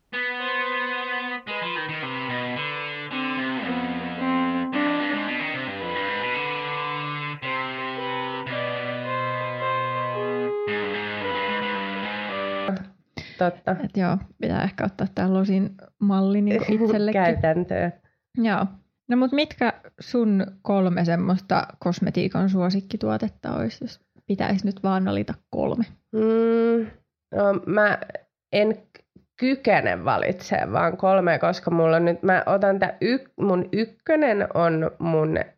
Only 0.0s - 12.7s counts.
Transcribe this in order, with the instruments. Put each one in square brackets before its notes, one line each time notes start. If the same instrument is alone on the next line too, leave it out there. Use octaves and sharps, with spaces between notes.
[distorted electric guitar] B3
[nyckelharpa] C5
[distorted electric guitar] G#3 [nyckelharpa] B4
[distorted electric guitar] F3
D#3
D#3
[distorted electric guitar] C3 [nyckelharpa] B4
[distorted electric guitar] B2
D3
[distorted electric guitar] D3 [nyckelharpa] C4
[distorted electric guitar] C3
[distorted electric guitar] F2 [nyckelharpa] B3
[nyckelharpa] C4
[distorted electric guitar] G2 [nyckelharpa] D4
[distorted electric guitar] F2
G2
G#2
B2
D#3
C3
G2
[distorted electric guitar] F2 [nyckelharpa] B4
[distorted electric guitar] G2
G#2
B2
D3
[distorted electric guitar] C3 [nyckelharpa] C5
[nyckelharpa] B4
[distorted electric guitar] C3
[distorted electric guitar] B2 [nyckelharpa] D5
[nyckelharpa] C5
C5
G#4
[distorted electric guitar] G#2
G2
G#2
[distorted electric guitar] G2 [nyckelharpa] B4
[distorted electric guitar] F2
G2
G#2
G#2
G2
G#2
[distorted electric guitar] G2 [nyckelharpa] D5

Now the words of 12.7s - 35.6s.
Että, Totta. Että joo, pitää ehkä ottaa tämä losin malli niin itsellekin. Käytäntöön. Joo. No mutta mitkä sun kolme semmoista kosmetiikan suosikkituotetta olisi, jos pitäisi nyt vaan valita kolme? Mm, no, mä en kykene valitsemaan vaan kolme, koska mulla nyt, mä otan tää y, mun ykkönen on mun,